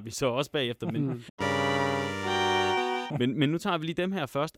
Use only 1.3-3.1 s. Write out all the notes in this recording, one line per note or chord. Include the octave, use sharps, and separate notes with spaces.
G2 C#3 A#4 D5 B5
F#4 G5 A#5
B3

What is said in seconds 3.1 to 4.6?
men, men nu tager vi lige dem her først.